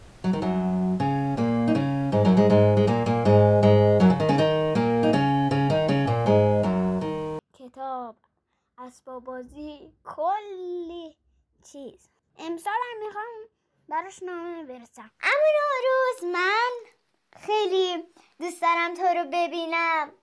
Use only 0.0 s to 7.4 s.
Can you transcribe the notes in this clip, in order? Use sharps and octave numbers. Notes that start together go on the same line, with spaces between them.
F#3
D#3
F#2 F#3
C#3 C#4
A#2 A#3
D#4
C#3 C#4
G#2 G#3
F#2 F#3
G#2 G#3
G#2 G#3
G#3
A#2 A#3
A#2 A#3
G#2 G#3
G#2 G#3
F#2 F#3
C#3
D#3
C#3 C#4
D#3 D#4
A#2 A#3
D#4
C#3 C#4
C#3 C#4
D#3 D#4
C#3 C#4
A#2 A#3
G#2 G#3
F#2 F#3
D#3